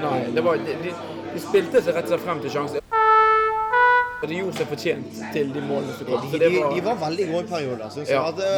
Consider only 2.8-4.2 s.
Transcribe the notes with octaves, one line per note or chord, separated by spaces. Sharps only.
A4
B4